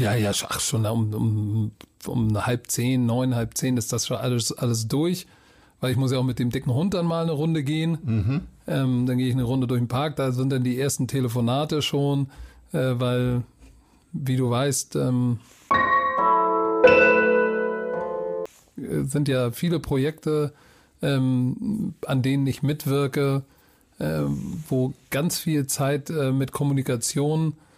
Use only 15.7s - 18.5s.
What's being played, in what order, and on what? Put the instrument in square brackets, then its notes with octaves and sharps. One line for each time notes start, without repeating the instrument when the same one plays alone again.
[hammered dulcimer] C5 [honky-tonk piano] C#6 A#6
[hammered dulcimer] F#3 E4 A4
[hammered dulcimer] F#3 A3 D#5 [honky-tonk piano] B4 E7
[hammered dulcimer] F3